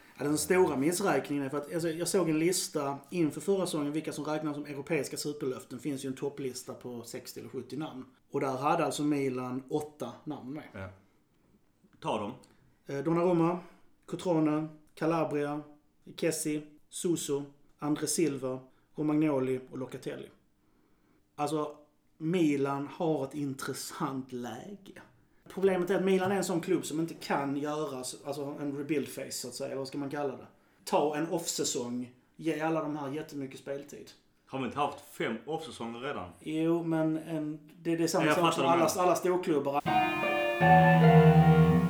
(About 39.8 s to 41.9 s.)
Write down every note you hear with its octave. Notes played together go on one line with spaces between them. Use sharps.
D#4 F4 F#5 A#5
D5
E2 C#5 F#5 A5
D#3 A#4 B4 F5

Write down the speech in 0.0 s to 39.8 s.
Ja, den stora missräkningen är för att alltså, jag såg en lista inför förra säsongen vilka som räknas som europeiska superlöften. Det finns ju en topplista på 60 eller 70 namn. Och där hade alltså Milan åtta namn med. ja. Ta dem. Eh, Donnarumma, Cotrone, Calabria, Kessi, Suso, André Silva, Romagnoli och Locatelli. Alltså, Milan har ett intressant läge. Problemet är att Milan är en sån klubb som inte kan göra alltså en rebuild phase, så att säga. Eller vad ska man kalla det? Ta en off-säsong, ge alla de här jättemycket speltid. Har vi inte haft fem off-säsonger redan? Jo, men en, det, det är samma sak som alla, alla storklubbar.